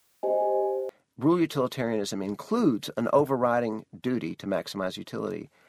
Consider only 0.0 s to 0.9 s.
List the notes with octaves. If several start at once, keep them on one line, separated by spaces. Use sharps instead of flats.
G4 C5 D#5 G#5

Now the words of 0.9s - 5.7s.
rule utilitarianism includes an overriding duty to maximize utility.